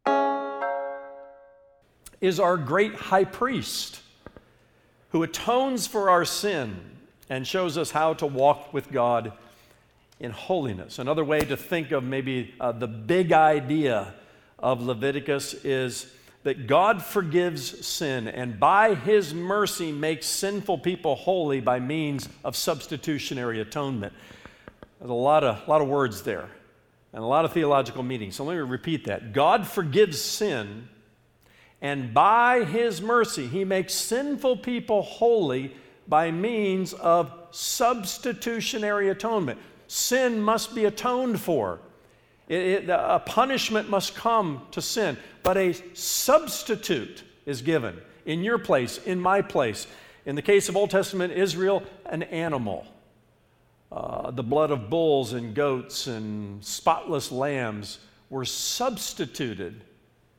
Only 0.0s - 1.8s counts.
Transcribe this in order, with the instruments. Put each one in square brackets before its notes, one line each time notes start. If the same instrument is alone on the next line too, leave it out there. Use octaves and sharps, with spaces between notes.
[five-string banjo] C#4 [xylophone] G#4 E5 G#5
[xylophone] C#5 F5 A#5 E6 G6